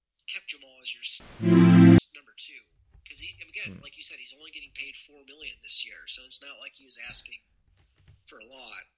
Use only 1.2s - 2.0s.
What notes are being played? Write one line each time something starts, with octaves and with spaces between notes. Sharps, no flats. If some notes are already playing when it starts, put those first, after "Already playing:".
A2 F3 C4 E4